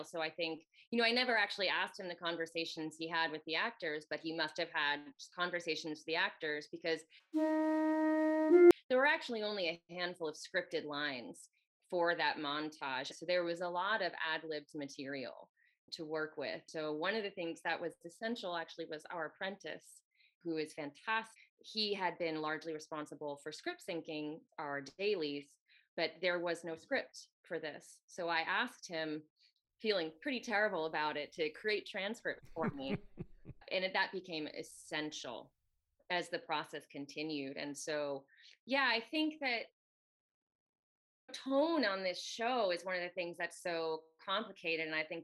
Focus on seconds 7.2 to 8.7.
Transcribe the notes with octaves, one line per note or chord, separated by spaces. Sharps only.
D#4
F4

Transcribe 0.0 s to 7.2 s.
So I think, you know, I never actually asked him the conversations he had with the actors, but he must have had conversations with the actors because